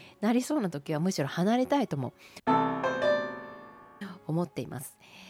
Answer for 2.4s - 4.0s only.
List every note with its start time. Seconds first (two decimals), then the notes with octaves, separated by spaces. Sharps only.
2.47 C2 C3 E3 A4
2.84 C5
3.02 D5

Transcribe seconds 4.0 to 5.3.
思っています。